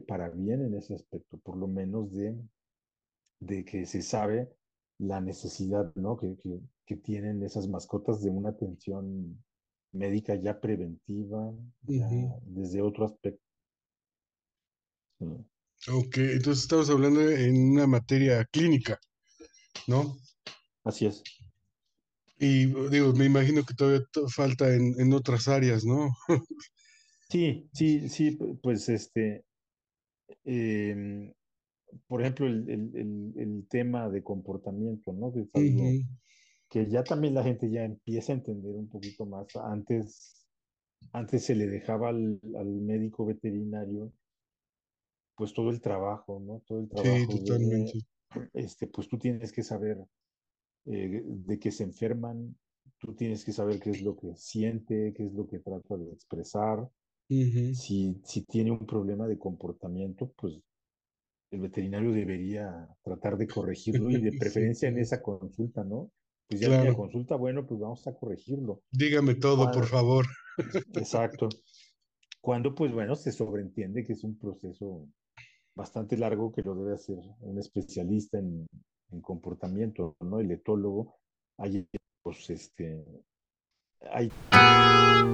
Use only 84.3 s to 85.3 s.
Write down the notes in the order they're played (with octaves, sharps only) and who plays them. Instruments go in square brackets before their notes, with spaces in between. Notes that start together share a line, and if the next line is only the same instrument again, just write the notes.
[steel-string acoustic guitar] A#2 G4 [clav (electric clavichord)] B3 F#5 [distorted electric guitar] G#4 [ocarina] E6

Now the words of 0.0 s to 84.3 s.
para bien en ese aspecto, por lo menos de, de que se sabe la necesidad, ¿no? que, que, que tienen esas mascotas de una atención médica ya preventiva, ya desde otro aspecto. Mm, Ok, entonces estamos hablando en una materia clínica, ¿no? Así es. Y digo, me imagino que todavía to- falta en, en otras áreas, ¿no? Sí, sí, sí, pu- pues este, em, por ejemplo, el, el, el, el tema de comportamiento, ¿no? Que es algo Ujú, que ya también la gente ya empieza a entender un poquito más. Antes, antes se le dejaba al, al médico veterinario, pues todo el trabajo, ¿no? Todo el Sí, trabajo de, totalmente. este, pues tú tienes que saber eh, de qué se enferman, tú tienes que saber qué es lo que siente, qué es lo que trata de expresar. Si, si tiene un problema de comportamiento, pues el veterinario debería tratar de corregirlo y de preferencia en esa consulta, ¿no? Pues ya Claro. consulta, bueno, pues vamos a corregirlo. Dígame todo, por favor. exacto. Cuando, pues bueno, se sobreentiende que es un proceso bastante largo que lo debe hacer un especialista en, en comportamiento, ¿no? El etólogo. Hay, pues, este, hay